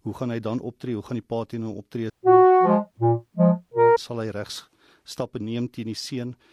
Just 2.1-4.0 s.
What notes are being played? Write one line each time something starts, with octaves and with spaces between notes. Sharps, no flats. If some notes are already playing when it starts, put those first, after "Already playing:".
A#2 F#4
F3 G#3
A#2
F3 G#3
A#2 A#4